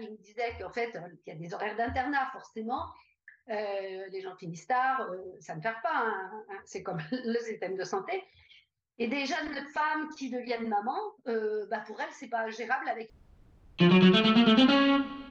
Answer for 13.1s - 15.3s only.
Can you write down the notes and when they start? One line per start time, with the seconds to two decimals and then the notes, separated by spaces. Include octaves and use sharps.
13.81 F3
13.91 F#3
14.03 F#3
14.14 A3
14.25 A3
14.36 A#3
14.47 A3
14.58 C4
14.69 C#4